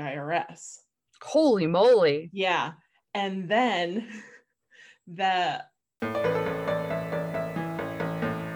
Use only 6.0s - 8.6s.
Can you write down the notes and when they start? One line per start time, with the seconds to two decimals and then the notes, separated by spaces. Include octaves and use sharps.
6.02 A2
6.15 D5
6.24 A1 B4
6.35 A4
6.46 A1
6.68 A1 D5
6.90 A1 E5
7.12 A1 D5
7.34 A1 E5
7.56 E3
7.79 A1
8.00 A1
8.22 A2